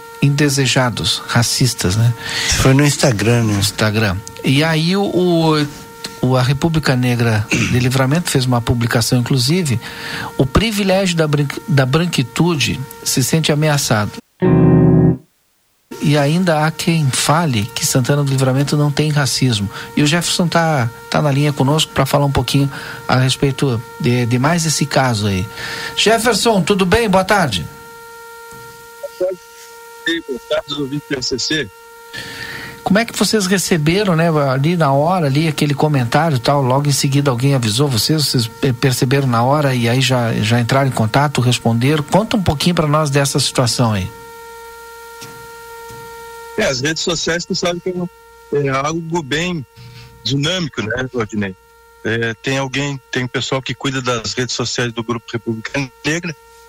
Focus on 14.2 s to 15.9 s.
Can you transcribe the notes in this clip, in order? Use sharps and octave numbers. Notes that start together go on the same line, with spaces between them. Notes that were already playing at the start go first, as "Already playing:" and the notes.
E2 C3 D#3 F#3